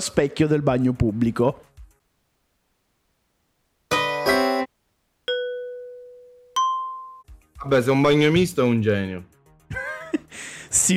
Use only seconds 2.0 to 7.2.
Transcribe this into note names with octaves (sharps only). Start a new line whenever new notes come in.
D3 B4 D#5
C4 G4 C#5 E5 F#5 G6 B6
B4
C6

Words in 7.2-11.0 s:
Vabbè, se è un bagno misto è un genio. Sì,